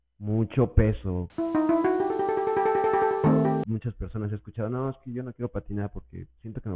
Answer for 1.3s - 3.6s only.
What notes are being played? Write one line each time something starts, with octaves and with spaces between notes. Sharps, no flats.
E4
D#4
E4
F#4
G4
A4
G4
A4
G4
A4
G4
A4
G4
A4
G4
A4
G4
D#3 A3 C4 A4
G4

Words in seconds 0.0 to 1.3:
mucho peso.